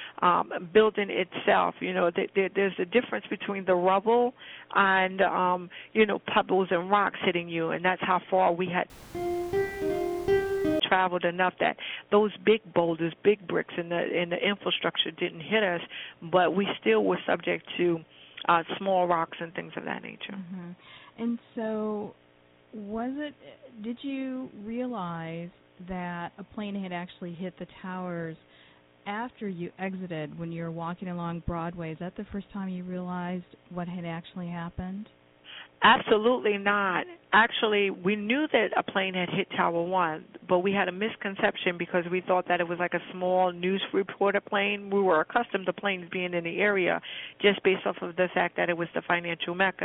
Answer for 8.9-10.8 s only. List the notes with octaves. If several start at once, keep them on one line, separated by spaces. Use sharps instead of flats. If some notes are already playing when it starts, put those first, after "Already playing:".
F4
G4
D#4
F4
G4
D#4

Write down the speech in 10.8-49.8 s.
traveled enough that those big boulders, big bricks in the in the infrastructure didn't hit us, but we still were subject to uh, small rocks and things of that nature. Mm-hmm. And so, was it? Did you realize that a plane had actually hit the towers after you exited when you were walking along Broadway? Is that the first time you realized what had actually happened? Absolutely not. Actually, we knew that a plane had hit Tower 1, but we had a misconception because we thought that it was like a small news reporter plane. We were accustomed to planes being in the area just based off of the fact that it was the financial mecca.